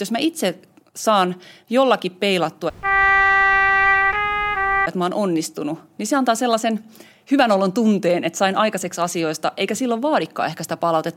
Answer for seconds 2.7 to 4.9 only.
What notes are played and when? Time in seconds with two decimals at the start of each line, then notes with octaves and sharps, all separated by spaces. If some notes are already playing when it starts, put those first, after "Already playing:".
2.85 G4
4.13 G#4
4.55 G4